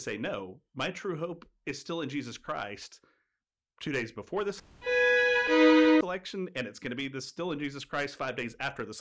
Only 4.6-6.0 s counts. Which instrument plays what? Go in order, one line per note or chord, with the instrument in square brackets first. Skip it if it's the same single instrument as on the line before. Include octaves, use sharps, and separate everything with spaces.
[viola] B4 G#5
D#4 B4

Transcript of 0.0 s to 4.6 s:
say, no, my true hope is still in Jesus Christ two days before this